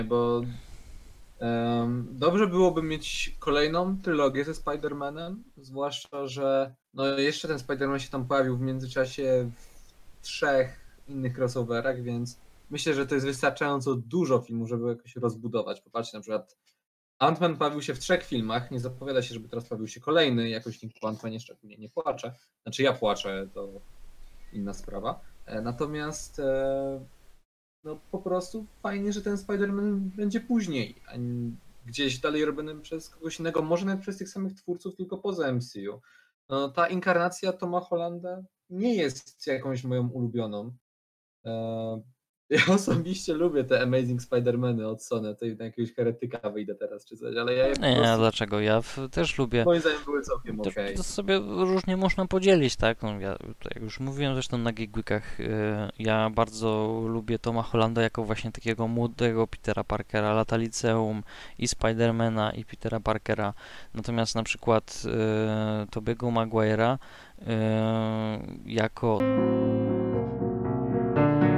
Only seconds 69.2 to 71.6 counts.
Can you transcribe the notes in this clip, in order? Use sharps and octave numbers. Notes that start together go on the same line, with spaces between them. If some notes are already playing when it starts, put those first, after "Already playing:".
Already playing: A1 C4
A2 F#3
A1
A2 F#3
C2 A#3
A#2 F#3 A#3
C2
A#2 F#3 A#3
A#1 D3 D4
A#2 F#3 F#4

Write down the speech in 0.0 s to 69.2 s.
Bo um, dobrze byłoby mieć kolejną trylogię ze Spider-Manem, zwłaszcza, że no jeszcze ten Spider-Man się tam pojawił w międzyczasie w trzech innych crossoverach, więc myślę, że to jest wystarczająco dużo filmów, żeby jakoś rozbudować. Popatrzcie na przykład Ant-Man pojawił się w trzech filmach, nie zapowiada się, żeby teraz pojawił się kolejny, jakoś nikt po Ant-Manie szczególnie nie płacze. Znaczy ja płaczę, to inna sprawa. E, natomiast e, no po prostu fajnie, że ten Spider-Man będzie później, a gdzieś dalej robiony przez kogoś innego, może nawet przez tych samych twórców, tylko poza MCU. No, ta inkarnacja Toma Hollanda nie jest jakąś moją ulubioną. Ja osobiście lubię te Amazing Spider-Many od Sony, to na jakiegoś heretyka wyjdę teraz czy coś, ale ja je Nie, prostu, dlaczego? Ja w, też lubię. Moim zdaniem były całkiem okej. Okay. To sobie różnie można podzielić, tak? No, ja, jak już mówiłem zresztą na Geekweekach, y, ja bardzo lubię Toma Hollanda jako właśnie takiego młodego Petera Parkera, lata liceum i Spidermana i Petera Parkera. Natomiast na przykład y, Tobiego Maguire'a Yy, jako